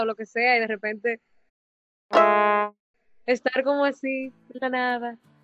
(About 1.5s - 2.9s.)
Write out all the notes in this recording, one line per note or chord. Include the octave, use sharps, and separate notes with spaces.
G#3 A3 F4 E5